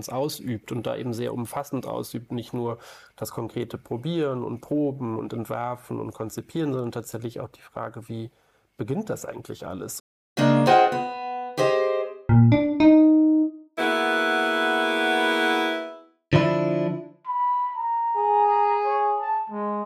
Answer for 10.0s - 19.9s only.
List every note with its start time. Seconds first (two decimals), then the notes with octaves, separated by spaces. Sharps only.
10.37 C#3 G#3 A#3 D4
10.67 F4 G#4 C5 D#5 F#5 G5
10.92 B3
11.57 G4 G#4 C5 D#5
12.29 A#2
12.52 D4
12.80 D#4
13.78 A#3 B3 E4 F#4 G#4 B4
16.33 D3 F3 D4 E4
17.26 B5
17.76 A#5
18.18 G#4
18.85 C#5
19.20 A5
19.50 G#3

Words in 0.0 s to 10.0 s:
es ausübt und da eben sehr umfassend ausübt, nicht nur das konkrete Probieren und Proben und Entwerfen und Konzipieren, sondern tatsächlich auch die Frage, wie beginnt das eigentlich alles